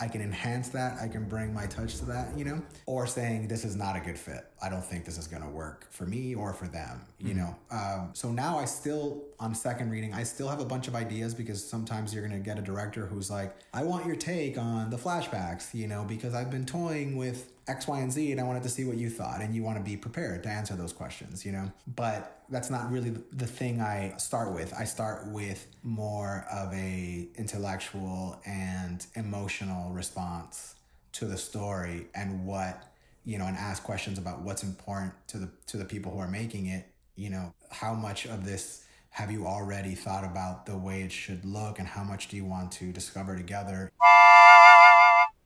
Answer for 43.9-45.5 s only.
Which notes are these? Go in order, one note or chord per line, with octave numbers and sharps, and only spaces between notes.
F5 A5 B5 D6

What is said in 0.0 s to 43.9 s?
I can enhance that. I can bring my touch to that, you know? Or saying, this is not a good fit. I don't think this is going to work for me or for them, you mm-hmm. know? Um, so now I still, on second reading, I still have a bunch of ideas because sometimes you're going to get a director who's like, I want your take on the flashbacks, you know, because I've been toying with X, Y, and Z, and I wanted to see what you thought. And you want to be prepared to answer those questions, you know? But that's not really the thing I start with. I start with more of a intellectual and emotional response to the story and what, you know, and ask questions about what's important to the to the people who are making it. You know, how much of this have you already thought about the way it should look and how much do you want to discover together?